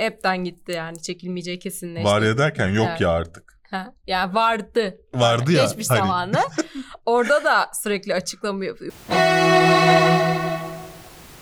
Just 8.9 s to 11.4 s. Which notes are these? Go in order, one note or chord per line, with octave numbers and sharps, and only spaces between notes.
E3 F#4 E5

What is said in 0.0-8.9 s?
hepten gitti yani çekilmeyeceği kesinleşti. Var ya derken yok Evet. ya artık. Ha, yani vardı. Vardı ya, Geçmiş hani. zamanı. Orada da sürekli açıklama yapıyor.